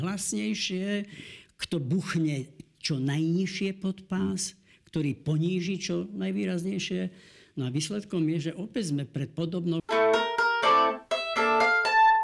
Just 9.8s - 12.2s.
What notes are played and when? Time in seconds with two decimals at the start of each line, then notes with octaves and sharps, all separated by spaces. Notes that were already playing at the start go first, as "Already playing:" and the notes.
9.89 A3 E4 A4
10.13 A#4
10.38 A#4
10.62 A3 C4 E4 A4 D5
11.11 E5
11.36 A#3 D4 A4 E5
11.60 F5
11.85 A5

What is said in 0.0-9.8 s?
hlasnejšie, kto buchne čo najnižšie pod pás, ktorý poníži čo najvýraznejšie. No a výsledkom je, že opäť sme pred podobnou